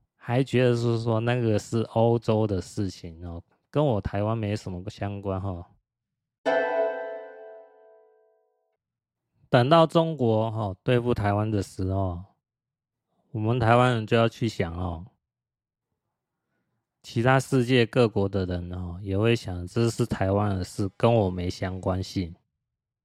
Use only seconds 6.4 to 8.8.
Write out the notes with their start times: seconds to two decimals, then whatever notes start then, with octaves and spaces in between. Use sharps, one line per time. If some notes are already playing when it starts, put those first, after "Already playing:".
6.46 A4 B4 C5 E5 F#5 G5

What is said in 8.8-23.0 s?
等到中国哈对付台湾的时候，我们台湾人就要去想哦，其他世界各国的人哦也会想，这是台湾的事，跟我没相关性。